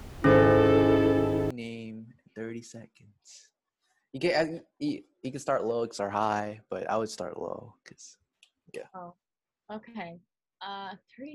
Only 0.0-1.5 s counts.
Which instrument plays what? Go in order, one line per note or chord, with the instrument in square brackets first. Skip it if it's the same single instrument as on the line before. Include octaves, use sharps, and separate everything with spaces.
[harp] G#1 [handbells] C#4 [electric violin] E4 A4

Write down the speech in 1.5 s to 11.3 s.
name in 30 seconds? You can you, you can start low, you can start high, but I would start low because yeah. Oh, Okay. Uh, 30